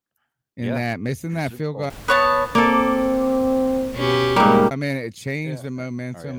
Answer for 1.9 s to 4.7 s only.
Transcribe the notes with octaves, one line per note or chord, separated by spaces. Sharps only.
B3 C#5 A5
A#3 C4 A4 D5
B2 C#4 G4
G#2 G3 A#3 A#4